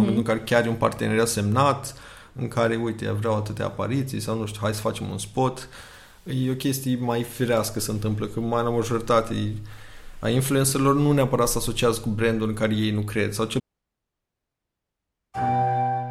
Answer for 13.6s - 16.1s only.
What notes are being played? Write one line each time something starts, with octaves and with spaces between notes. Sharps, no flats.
B2 G5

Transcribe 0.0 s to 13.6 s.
momentul în care chiar e un parteneriat semnat, în care, uite, vreau atâtea apariții sau nu știu, hai să facem un spot. E o chestie mai firească se întâmplă, că mai majoritate a influencerilor nu neapărat să asociază cu brandul în care ei nu cred, sau cel